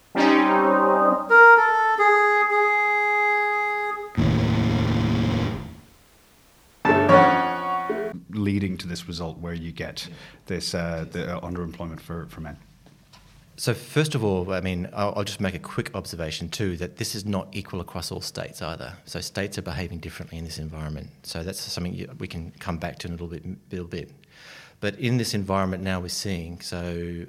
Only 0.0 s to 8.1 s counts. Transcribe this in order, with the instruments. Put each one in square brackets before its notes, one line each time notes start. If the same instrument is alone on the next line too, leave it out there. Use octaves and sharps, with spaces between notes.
[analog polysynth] G3 C4 C#4 D#4
[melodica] A#4
A4
G#4
G#4
[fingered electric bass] F1 D#2 A2
[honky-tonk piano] G1 A3 [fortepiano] A4 A5
[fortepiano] F2 C#4 [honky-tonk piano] C#5 F#5
[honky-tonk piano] A3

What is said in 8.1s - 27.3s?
leading to this result where you get this uh, the underemployment for, for men? So first of all, I mean, I'll, I'll, just make a quick observation too that this is not equal across all states either. So states are behaving differently in this environment. So that's something we can come back to in a little bit. Little bit. But in this environment now, we're seeing so.